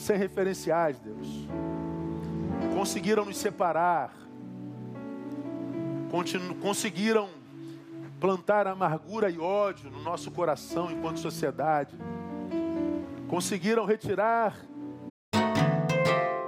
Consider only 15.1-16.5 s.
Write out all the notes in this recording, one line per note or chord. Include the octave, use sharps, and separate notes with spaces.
A3 D#4 F#4 A4 F#5
D3 E3 B3
C5
F4 G4 A4 D#5 E5